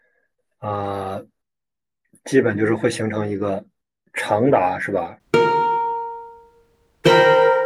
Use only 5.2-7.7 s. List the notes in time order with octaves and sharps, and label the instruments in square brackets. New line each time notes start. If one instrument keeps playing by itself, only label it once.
[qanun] A#4
[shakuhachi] A#4 [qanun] C5 G5 B5